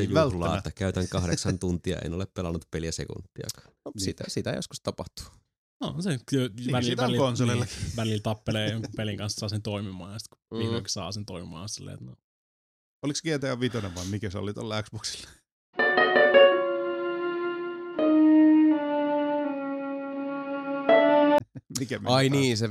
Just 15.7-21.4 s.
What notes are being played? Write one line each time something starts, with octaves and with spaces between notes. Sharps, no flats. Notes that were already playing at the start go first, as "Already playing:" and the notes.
F#4 D5
D#5
D5
C#5
F4
D#4 D#5
D4
C#4
C#4
D4 E5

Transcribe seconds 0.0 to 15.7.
juhlaa, välttämättä. että käytän kahdeksan tuntia, en ole pelannut peliä sekuntiakaan. no, sitä, sitä joskus tapahtuu. No se kyllä Niin, välillä, välillä, konsolilla. niin, välillä tappelee jonkun pelin kanssa saa sen toimimaan ja sitten kun Mm. saa sen toimimaan silleen, että no, Oliko GTA 5 vai mikä se oli tuolla Xboxilla?